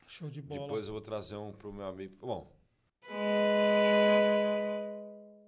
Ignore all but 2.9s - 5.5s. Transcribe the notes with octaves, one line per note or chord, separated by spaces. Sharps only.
G#3 B4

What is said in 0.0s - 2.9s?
Show de bola. Depois eu vou trazer um pro meu amigo. Bom,